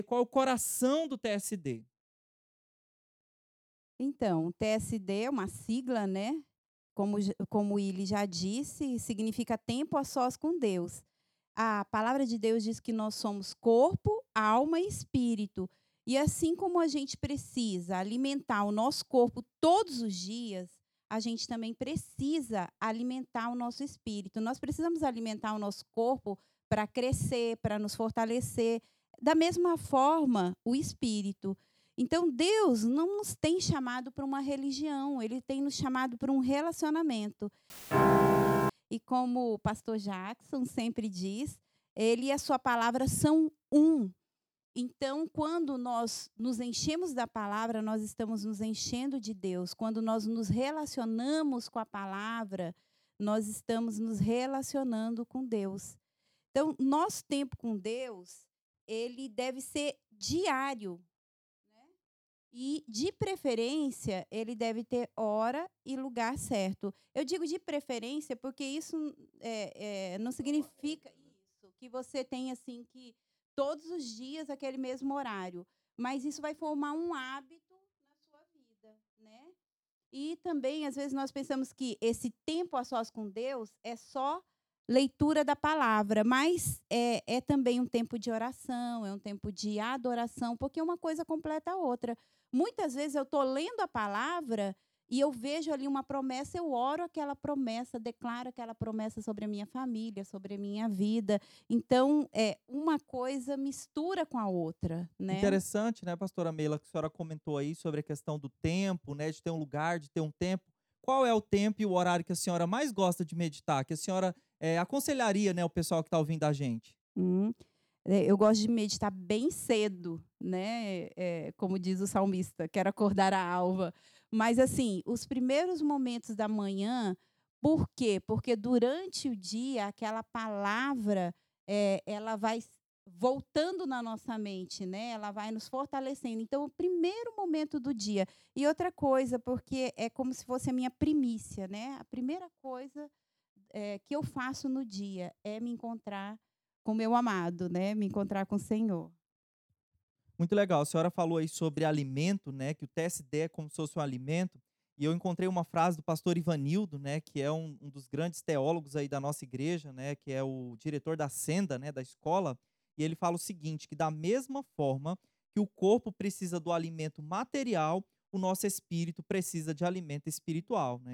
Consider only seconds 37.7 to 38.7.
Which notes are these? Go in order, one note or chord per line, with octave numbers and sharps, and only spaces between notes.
C#2 C3 E3 G3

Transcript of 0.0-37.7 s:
Qual é o coração do TSD? Então, TSD é uma sigla, né, como, como Ili já disse, significa tempo a sós com Deus. A palavra de Deus diz que nós somos corpo, alma e espírito. E assim como a gente precisa alimentar o nosso corpo todos os dias, a gente também precisa alimentar o nosso espírito. Nós precisamos alimentar o nosso corpo para crescer, para nos fortalecer. Da mesma forma, o espírito. Então, Deus não nos tem chamado para uma religião, ele tem nos chamado para um relacionamento.